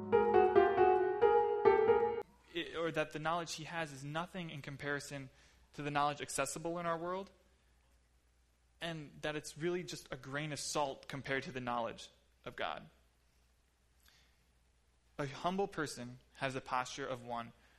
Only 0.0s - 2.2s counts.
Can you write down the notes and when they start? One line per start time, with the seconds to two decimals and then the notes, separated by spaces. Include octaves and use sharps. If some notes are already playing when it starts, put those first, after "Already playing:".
Already playing: G#2 F#3
0.12 G#4 A#4
0.34 F#4 G#4
0.56 F4 G4
0.77 F#4 G#4
1.22 G#4 A#4
1.65 G4 A4
1.88 G#4 A#4